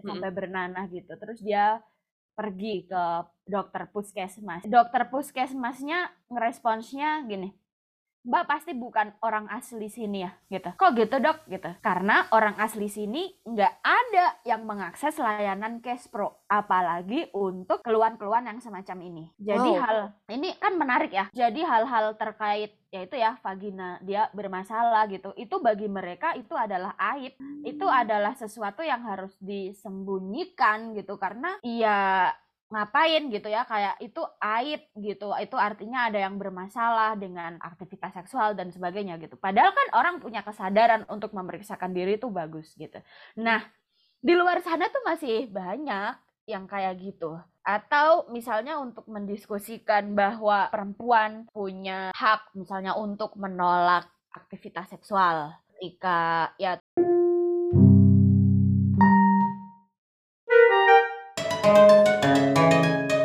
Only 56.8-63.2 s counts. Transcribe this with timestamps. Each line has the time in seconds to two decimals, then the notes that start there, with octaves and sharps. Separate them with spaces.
56.97 F4
57.73 G2 C3 G3
58.98 G3 A#5
60.50 A#4 B4
60.70 G4 A#5
60.87 A#4 G5
61.37 E5
61.51 B5
61.63 G#3
61.75 C5
61.89 A5
62.06 F#5
62.22 C#3
62.35 E5
62.56 E3
62.71 D#5
62.83 G#5
63.09 D#5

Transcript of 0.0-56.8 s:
sampai bernanah gitu. Terus dia pergi ke dokter puskesmas. Dokter puskesmasnya ngeresponsnya gini, Mbak pasti bukan orang asli sini ya, gitu. Kok gitu dok? Gitu. Karena orang asli sini nggak ada yang mengakses layanan Cash Pro, apalagi untuk keluhan-keluhan yang semacam ini. Jadi wow. hal ini kan menarik ya. Jadi hal-hal terkait yaitu ya vagina dia bermasalah gitu. Itu bagi mereka itu adalah aib. Itu adalah sesuatu yang harus disembunyikan gitu karena ya ngapain gitu ya kayak itu aib gitu. Itu artinya ada yang bermasalah dengan aktivitas seksual dan sebagainya gitu. Padahal kan orang punya kesadaran untuk memeriksakan diri itu bagus gitu. Nah di luar sana tuh masih banyak yang kayak gitu. Atau misalnya untuk mendiskusikan bahwa perempuan punya hak misalnya untuk menolak aktivitas seksual ketika ya